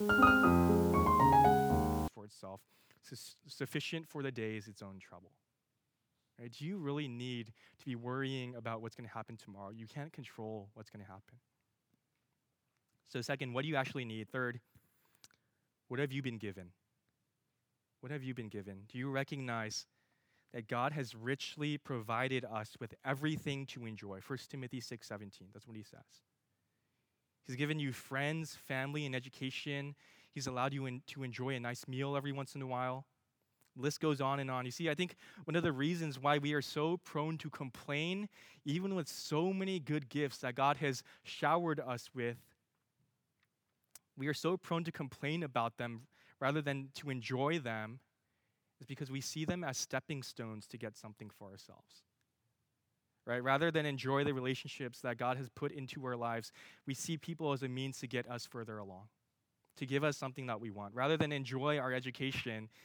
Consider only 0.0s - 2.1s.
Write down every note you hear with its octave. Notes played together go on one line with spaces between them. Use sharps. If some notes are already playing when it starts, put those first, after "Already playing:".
Already playing: G#3
F6
C4 D#6
F6
F2 D#6
G#3
D#2 C#6
C6
C#3 A#5
G#5
G#3 F#5
D#2